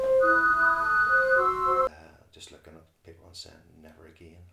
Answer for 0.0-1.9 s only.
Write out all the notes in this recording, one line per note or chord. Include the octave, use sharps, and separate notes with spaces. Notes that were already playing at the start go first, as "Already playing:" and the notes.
Already playing: C5
E4 D#6 F#6
E4
A4 D#6 F#6
C5
F#4 C6 E6
C5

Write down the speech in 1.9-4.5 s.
uh, just looking at people and saying never again